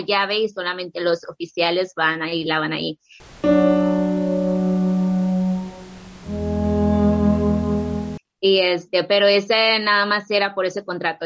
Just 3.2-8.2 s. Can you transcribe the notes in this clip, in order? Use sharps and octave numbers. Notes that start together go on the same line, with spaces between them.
F#3 D4
E2 G#3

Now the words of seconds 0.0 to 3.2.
llave y solamente los oficiales van ahí, lavan ahí.